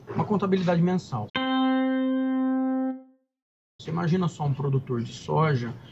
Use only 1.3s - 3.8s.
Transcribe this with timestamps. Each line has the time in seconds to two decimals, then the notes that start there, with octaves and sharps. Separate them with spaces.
1.36 C4 C5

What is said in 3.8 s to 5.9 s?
Você imagina só um produtor de soja